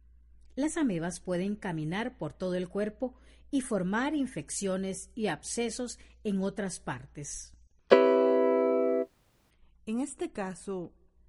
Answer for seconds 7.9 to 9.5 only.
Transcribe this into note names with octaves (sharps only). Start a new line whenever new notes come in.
C4 E4 G4 B4 C#5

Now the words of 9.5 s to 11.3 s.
En este caso,